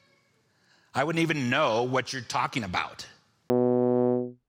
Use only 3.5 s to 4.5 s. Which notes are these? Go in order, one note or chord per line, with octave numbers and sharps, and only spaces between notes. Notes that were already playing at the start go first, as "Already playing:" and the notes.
Already playing: B2